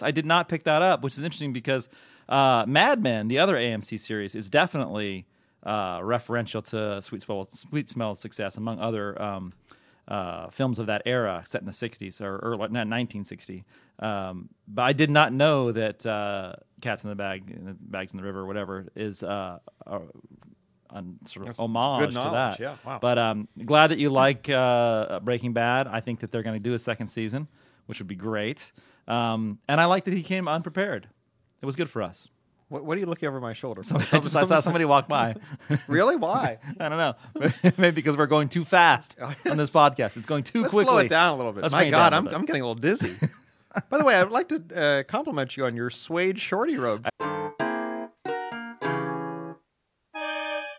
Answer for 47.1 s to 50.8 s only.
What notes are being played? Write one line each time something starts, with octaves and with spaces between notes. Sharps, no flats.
G2 B2 D#3 A4 C5
A#3 C4 E4 G#4
F#4 A#4
A#3
C#3 E3 C#4 G4 G#4 B4
D#4 D5 G#5 G6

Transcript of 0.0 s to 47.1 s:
I did not pick that up, which is interesting because uh, Mad Men, the other AMC series, is definitely uh, referential to Sweet Smell, Sweet Smell of Success, among other um, uh, films of that era, set in the '60s or early, not 1960. Um, but I did not know that uh, Cats in the Bag, in the Bags in the River, or whatever, is uh, a, a sort of That's homage to that. yeah, wow. But um, glad that you like uh, Breaking Bad. I think that they're going to do a second season, which would be great. Um, and I like that he came unprepared. It was good for us. What, what are you looking over my shoulder? So I just I saw somebody walk by. really? Why? I don't know. Maybe because we're going too fast on this podcast. It's going too Let's quickly. slow it down a little bit. Let's My God, a I'm. I'm getting a little dizzy. By the way, I'd like to uh, compliment you on your suede shorty robe I